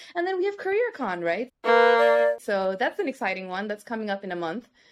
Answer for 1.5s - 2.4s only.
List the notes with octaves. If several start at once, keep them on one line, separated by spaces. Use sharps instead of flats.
A#3 B4
D5